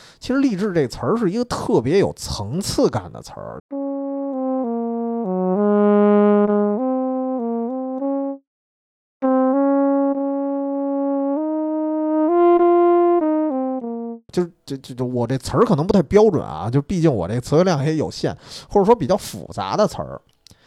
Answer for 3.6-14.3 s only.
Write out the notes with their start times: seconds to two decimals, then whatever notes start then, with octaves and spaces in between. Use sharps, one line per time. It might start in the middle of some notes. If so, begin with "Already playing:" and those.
3.72 C#4
4.33 C4
4.64 A#3
5.25 F#3
5.56 G#3
6.48 G#3
6.78 C4
7.39 A#3
7.69 C4
8.00 C#4
9.23 C4
9.53 C#4
10.15 C#4
11.37 D#4
12.29 F4
12.59 F4
13.21 D#4
13.51 C4
13.81 A#3